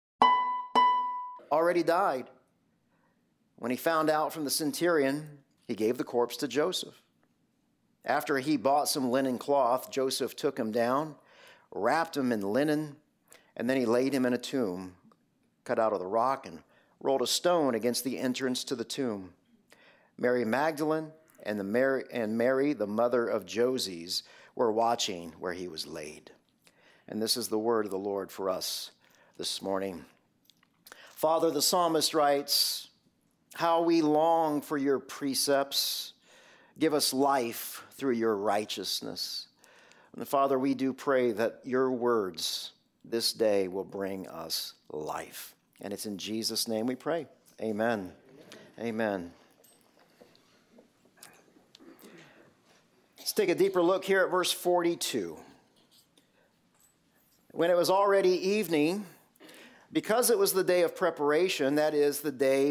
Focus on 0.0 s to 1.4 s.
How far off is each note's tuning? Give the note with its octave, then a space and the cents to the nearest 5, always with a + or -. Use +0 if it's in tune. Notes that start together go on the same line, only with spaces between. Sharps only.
B5 +15
B5 +10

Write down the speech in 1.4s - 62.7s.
already died. When he found out from the centurion, he gave the corpse to Joseph. After he bought some linen cloth, Joseph took him down, wrapped him in linen, and then he laid him in a tomb cut out of the rock and rolled a stone against the entrance to the tomb. Mary Magdalene and, the Mary, and Mary, the mother of Joses, were watching where he was laid. And this is the word of the Lord for us this morning. Father, the psalmist writes, How we long for your precepts. Give us life through your righteousness. And Father, we do pray that your words this day will bring us life. And it's in Jesus' name we pray. Amen. Amen. Let's take a deeper look here at verse 42. When it was already evening, because it was the day of preparation, that is, the day